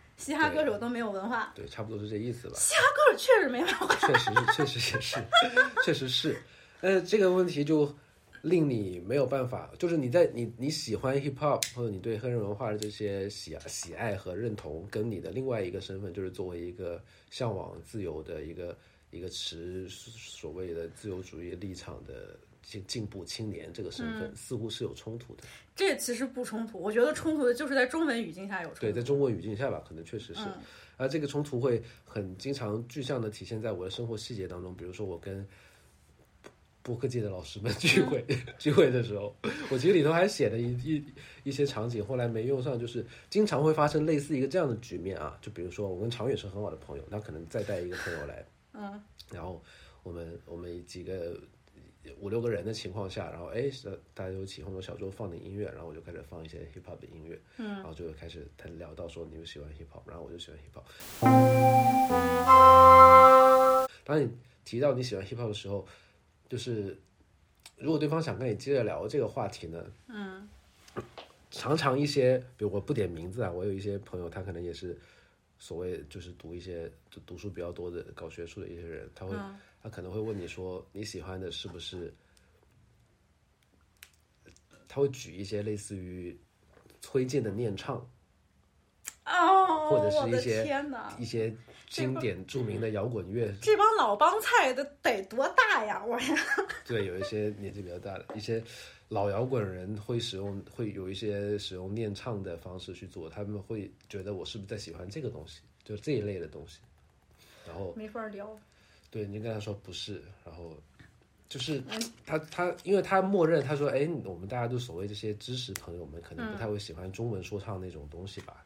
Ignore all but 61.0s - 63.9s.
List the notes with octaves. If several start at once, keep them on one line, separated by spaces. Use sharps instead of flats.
A#2 C4 G5
F2 B3
C4 C6 D6 E6